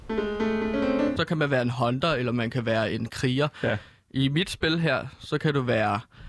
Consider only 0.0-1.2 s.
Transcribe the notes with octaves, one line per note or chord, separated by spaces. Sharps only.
A3
G#3
A3
A3
C#4
C4
D4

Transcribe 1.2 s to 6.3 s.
Så kan man være en hunter, eller man kan være en kriger. Ja. I mit spil her, så kan du være